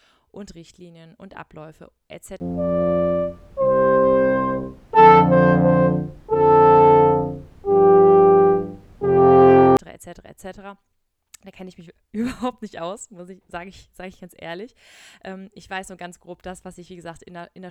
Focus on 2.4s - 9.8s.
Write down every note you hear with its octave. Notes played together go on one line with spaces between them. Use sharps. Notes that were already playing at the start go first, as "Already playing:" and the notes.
Already playing: F2 F3
D5
C2 C3 G3 C5
F2 D3 F3 A4
C5
C5
F2 D3 F3 A4
G2 F3 G4
F2 C3 F3 G4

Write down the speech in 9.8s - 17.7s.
etc. etc. Da kenne ich mich überhaupt nicht aus, muss ich, sage ich, sage ich ganz ehrlich. Ähm, ich weiß nur ganz grob das, was ich, wie gesagt, in der, in der